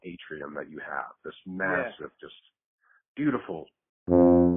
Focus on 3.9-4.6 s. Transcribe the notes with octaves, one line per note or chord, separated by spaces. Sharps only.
F2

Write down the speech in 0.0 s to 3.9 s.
atrium that you have. This massive, yeah. just beautiful